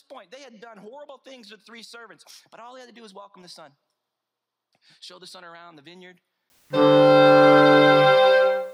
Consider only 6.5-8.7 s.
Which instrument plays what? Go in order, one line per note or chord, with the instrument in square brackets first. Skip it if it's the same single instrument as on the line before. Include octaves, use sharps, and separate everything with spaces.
[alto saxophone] D3 [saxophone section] G3 C5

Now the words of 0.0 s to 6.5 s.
point. They had done horrible things with three servants, but all they had to do was welcome the Son. Show the Son around the vineyard,